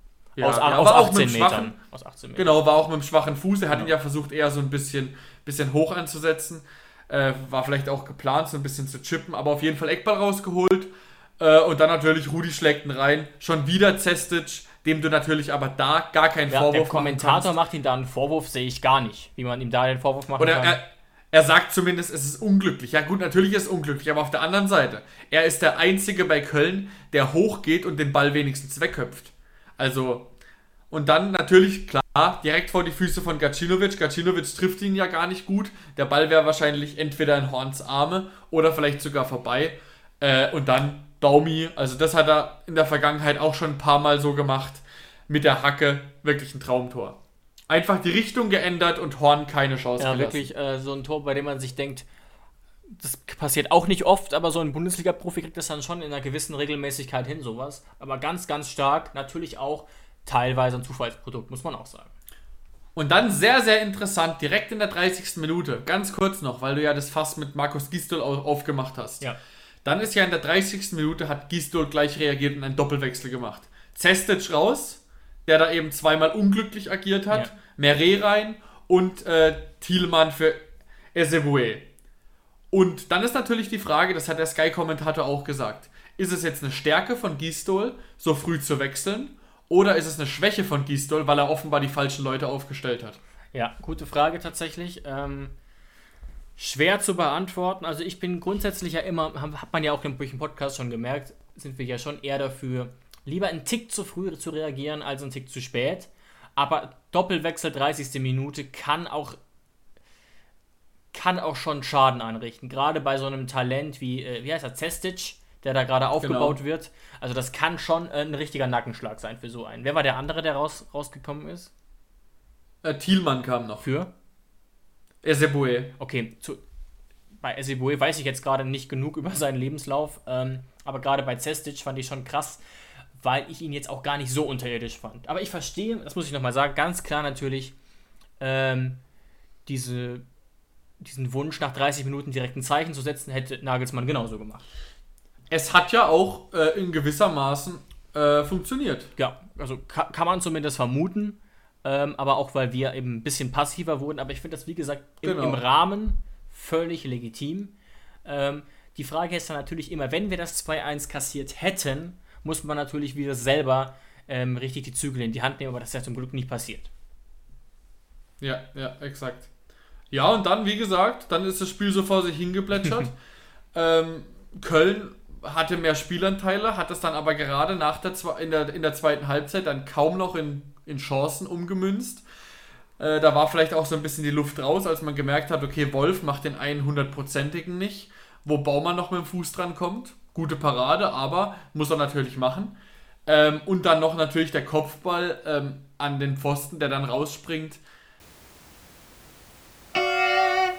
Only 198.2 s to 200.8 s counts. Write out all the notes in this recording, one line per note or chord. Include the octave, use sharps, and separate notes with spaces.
F#4 D5 F5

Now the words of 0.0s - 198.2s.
Ja, aus, ja, aus, 18 Metern. aus 18 Metern. Genau, war auch mit dem schwachen Fuß. Er hat ihn ja versucht, eher so ein bisschen, bisschen hoch anzusetzen. Äh, war vielleicht auch geplant, so ein bisschen zu chippen, aber auf jeden Fall Eckball rausgeholt. Äh, und dann natürlich Rudi schlägt ihn rein. Schon wieder Zestic dem du natürlich aber da gar keinen ja, Vorwurf Der Kommentator macht ihm da einen Vorwurf, sehe ich gar nicht, wie man ihm da den Vorwurf machen Oder kann. Er, er sagt zumindest, es ist unglücklich. Ja gut, natürlich ist es unglücklich, aber auf der anderen Seite, er ist der Einzige bei Köln, der hochgeht und den Ball wenigstens wegköpft. Also, und dann natürlich, klar, direkt vor die Füße von Gacinovic. Gacinovic trifft ihn ja gar nicht gut. Der Ball wäre wahrscheinlich entweder in Horns Arme oder vielleicht sogar vorbei. Äh, und dann Baumi, also das hat er in der Vergangenheit auch schon ein paar Mal so gemacht, mit der Hacke wirklich ein Traumtor. Einfach die Richtung geändert und Horn keine Chance Ja, wirklich äh, so ein Tor, bei dem man sich denkt, das passiert auch nicht oft, aber so ein Bundesliga-Profi kriegt das dann schon in einer gewissen Regelmäßigkeit hin, sowas. Aber ganz, ganz stark, natürlich auch teilweise ein Zufallsprodukt, muss man auch sagen. Und dann sehr, sehr interessant, direkt in der 30. Minute, ganz kurz noch, weil du ja das Fass mit Markus Gistol au- aufgemacht hast. Ja. Dann ist ja in der 30. Minute hat Gistol gleich reagiert und einen Doppelwechsel gemacht. Zestic raus, der da eben zweimal unglücklich agiert hat, Ja. Meret rein und äh, Thielmann für Ezebue. Und dann ist natürlich die Frage, das hat der Sky-Kommentator auch gesagt, ist es jetzt eine Stärke von Gistol, so früh zu wechseln, oder ist es eine Schwäche von Gistol, weil er offenbar die falschen Leute aufgestellt hat? Ja, gute Frage tatsächlich. Ähm, schwer zu beantworten. Also ich bin grundsätzlich ja immer, hat man ja auch im, durch den Podcast schon gemerkt, sind wir ja schon eher dafür, lieber einen Tick zu früh zu reagieren als einen Tick zu spät. Aber Doppelwechsel 30. Minute kann auch kann auch schon Schaden anrichten. Gerade bei so einem Talent wie, äh, wie heißt er, Cestic, der da gerade aufgebaut wird. Also das kann schon äh, ein richtiger Nackenschlag sein für so einen. Wer war der andere, der raus, rausgekommen ist? Äh, Thielmann kam noch. Für? Ezebue. Okay, zu, bei Ezebue weiß ich jetzt gerade nicht genug über seinen Lebenslauf, ähm, aber gerade bei Cestic fand ich schon krass, weil ich ihn jetzt auch gar nicht so unterirdisch fand. Aber ich verstehe, das muss ich nochmal sagen, ganz klar natürlich ähm, diese, diesen Wunsch, nach 30 Minuten direkt ein Zeichen zu setzen, hätte Nagelsmann genauso gemacht. Es hat ja auch äh, in gewisser Maßen äh, funktioniert. Ja, also ka kann man zumindest vermuten, ähm, aber auch weil wir eben ein bisschen passiver wurden. Aber ich finde das, wie gesagt, im, Genau. im Rahmen völlig legitim. Ähm, die Frage ist dann natürlich immer, wenn wir das 2-1 kassiert hätten, muss man natürlich wieder selber ähm, richtig die Zügel in die Hand nehmen, aber das ist ja zum Glück nicht passiert. Ja, ja, exakt. Ja, und dann, wie gesagt, dann ist das Spiel so vor sich hingeplätschert. ähm, Köln hatte mehr Spielanteile, hat es dann aber gerade nach der, in, der, in der zweiten Halbzeit dann kaum noch in, in Chancen umgemünzt. Äh, da war vielleicht auch so ein bisschen die Luft raus, als man gemerkt hat, okay, Wolf macht den 100%igen nicht, wo Baumann noch mit dem Fuß dran kommt. Gute Parade, aber muss er natürlich machen. Ähm, und dann noch natürlich der Kopfball ähm, an den Pfosten, der dann rausspringt.